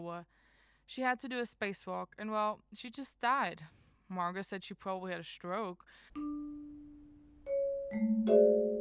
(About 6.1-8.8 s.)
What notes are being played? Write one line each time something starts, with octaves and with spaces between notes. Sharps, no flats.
D4
C#5
G#3 A3
F#4 G#4 C5 D5 E5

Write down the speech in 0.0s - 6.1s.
what. She had to do a spacewalk and well, she just died. Margot said she probably had a stroke,